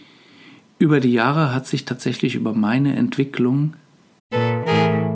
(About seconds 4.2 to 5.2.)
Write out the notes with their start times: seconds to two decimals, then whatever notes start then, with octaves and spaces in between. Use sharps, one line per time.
4.32 A#2 A4 B4
4.66 A2 E3 G#4 A#4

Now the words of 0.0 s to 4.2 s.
Über die Jahre hat sich tatsächlich über meine Entwicklung